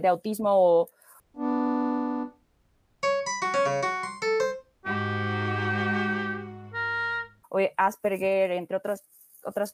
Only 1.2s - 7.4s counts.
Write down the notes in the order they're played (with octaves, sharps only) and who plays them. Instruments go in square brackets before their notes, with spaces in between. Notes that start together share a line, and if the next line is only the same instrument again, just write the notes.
[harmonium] B3 D4
[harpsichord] C#5
B5
F#4
C#4
C#3
F#4
C6
A4
C5
[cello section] G#2 F#4 [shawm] G4
[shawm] A#4